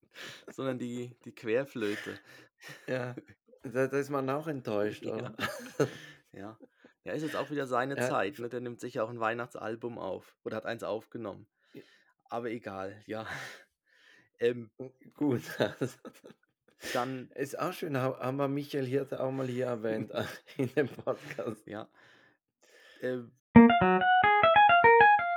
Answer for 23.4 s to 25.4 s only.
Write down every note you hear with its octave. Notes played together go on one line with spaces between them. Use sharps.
A#3
F5
F#3
F#5
G#4
E5
G#5
F5
A#4
G#5
F5